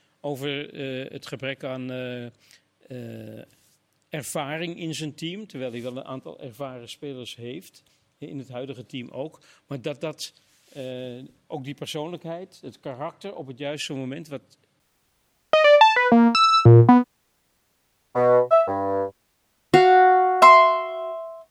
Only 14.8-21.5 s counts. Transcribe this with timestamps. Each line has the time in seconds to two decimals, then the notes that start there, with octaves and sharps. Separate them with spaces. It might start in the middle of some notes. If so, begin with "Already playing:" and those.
15.53 D#5
15.64 D5
15.81 A5
15.96 B4
16.12 A#3
16.35 E6
16.65 A#2
16.89 B3
18.15 B2
18.51 E5
18.68 G2
19.74 F#4 F5
20.42 E5 C6